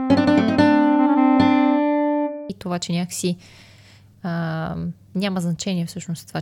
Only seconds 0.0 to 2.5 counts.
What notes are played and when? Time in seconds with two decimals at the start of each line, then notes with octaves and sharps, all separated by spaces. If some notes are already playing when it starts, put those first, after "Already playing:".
Already playing: C4
0.10 C#4
0.17 D4
0.27 D4
0.37 A3
0.48 D#4
0.58 D4
0.98 C4
1.08 C#4
1.16 C4
1.40 D4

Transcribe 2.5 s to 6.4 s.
и това, че някакси а, няма значение всъщност това,